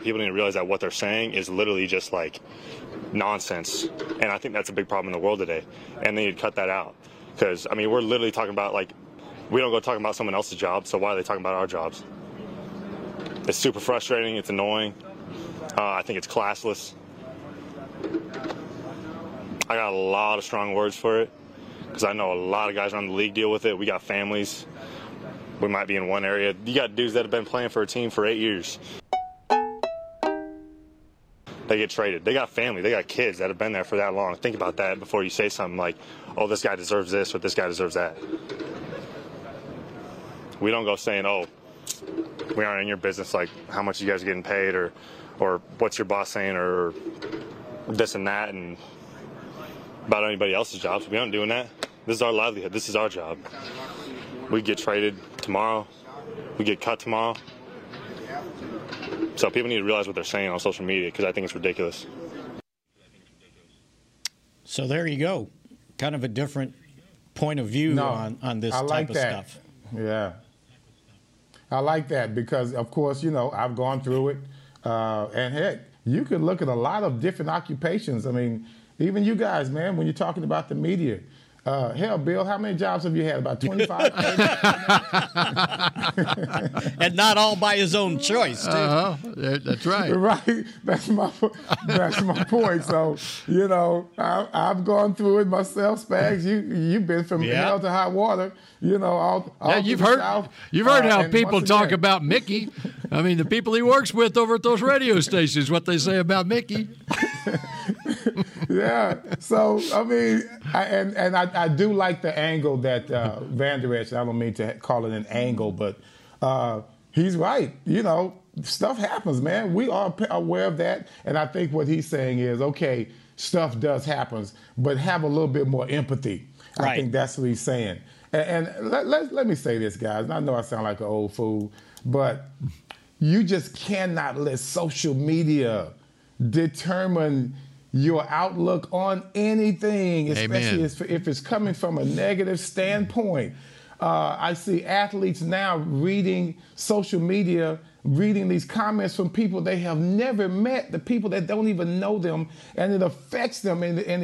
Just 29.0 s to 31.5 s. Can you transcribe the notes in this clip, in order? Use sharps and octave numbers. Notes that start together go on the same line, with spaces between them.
F#5
B3 A4 G#5
E5
D#4 G4